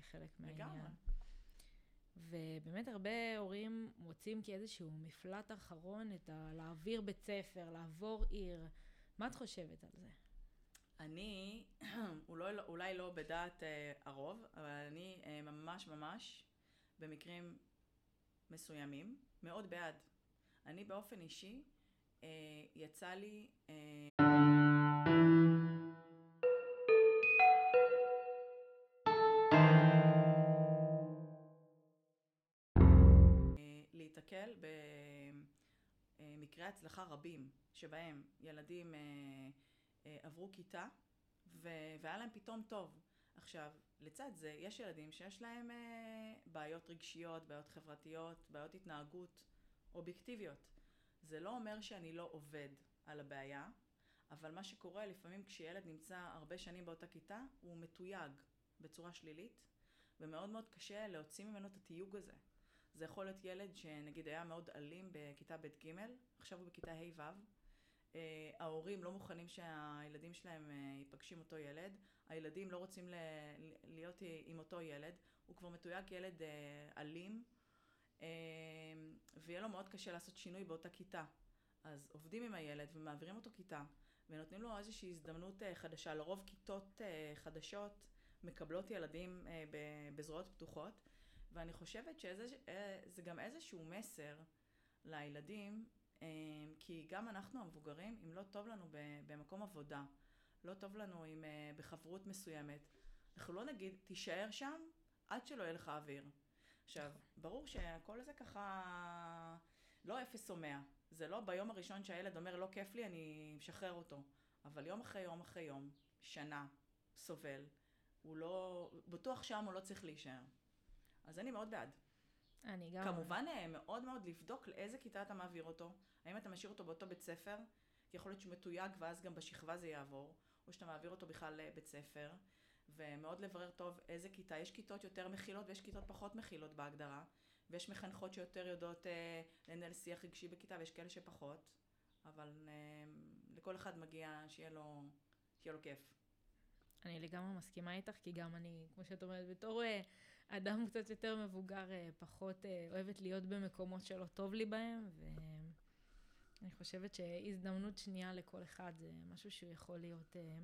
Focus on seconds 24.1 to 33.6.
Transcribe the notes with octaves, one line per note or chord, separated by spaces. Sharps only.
D3
E3
B4
A4
D#7
F#5
B4
A4
D#3 E3 C5
F1 C2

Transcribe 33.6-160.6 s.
להיתקל ב... אה, הצלחה רבים, שבהם ילדים אה, אה, עברו כיתה והיה להם פתאום טוב. עכשיו, לצד זה, יש ילדים שיש להם בעיות רגשיות, בעיות חברתיות, בעיות התנהגות אובייקטיביות. זה לא אומר שאני לא עובד על הבעיה, אבל מה שקורה לפעמים כשילד נמצא הרבה שנים באותה כיתה, הוא מתויג בצורה שלילית, ומאוד מאוד קשה להוציא ממנו את התיוג הזה. זה יכול להיות ילד שנגיד היה מאוד אלים בכיתה ב'-ג', עכשיו הוא בכיתה ה'-ו'. Uh, ההורים לא מוכנים שהילדים שלהם uh, ייפגשו עם אותו ילד, הילדים לא רוצים ל- להיות עם אותו ילד, הוא כבר מתויג כילד uh, אלים, uh, ויהיה לו מאוד קשה לעשות שינוי באותה כיתה. אז עובדים עם הילד ומעבירים אותו כיתה, ונותנים לו איזושהי הזדמנות uh, חדשה. לרוב כיתות uh, חדשות מקבלות ילדים uh, בזרועות פתוחות, ואני חושבת שזה אה, גם איזשהו מסר לילדים, אה, כי גם אנחנו המבוגרים, אם לא טוב לנו במקום עבודה, לא טוב לנו עם, אה, בחברות מסוימת, אנחנו לא נגיד, תישאר שם עד שלא יהיה לך אוויר. עכשיו, נכון. ברור שהכל זה ככה לא אפס או מאה. זה לא ביום הראשון שהילד אומר לא כיף לי, אני משחרר אותו. אבל יום אחרי יום אחרי יום, שנה, סובל, הוא לא, בטוח שם הוא לא צריך להישאר. אז אני מאוד בעד. אני גם... כמובן אה, מאוד מאוד לבדוק לאיזה כיתה אתה מעביר אותו, האם אתה משאיר אותו באותו בית ספר, כי יכול להיות שהוא מתויג ואז גם בשכבה זה יעבור, או שאתה מעביר אותו בכלל לבית ספר, ומאוד לברר טוב איזה כיתה. יש כיתות יותר מכילות ויש כיתות פחות מכילות בהגדרה, ויש מחנכות שיותר יודעות אה, לנהל שיח רגשי בכיתה ויש כאלה שפחות, אבל אה, לכל אחד מגיע שיהיה לו, שיהיה לו כיף. אני לגמרי מסכימה איתך, כי גם אני, כמו שאת אומרת, בתור אה, אדם קצת יותר מבוגר, אה, פחות אה, אוהבת להיות במקומות שלא טוב לי בהם, ואני חושבת שהזדמנות שנייה לכל אחד זה משהו שהוא יכול להיות